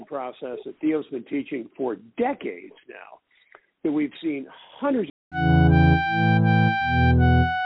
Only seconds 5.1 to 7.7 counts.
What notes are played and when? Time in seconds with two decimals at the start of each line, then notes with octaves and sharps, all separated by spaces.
5.34 E2 C#3 E3 F#5
5.71 G5
6.08 A2 E3
6.44 G5
6.82 E2 B2
7.19 F#5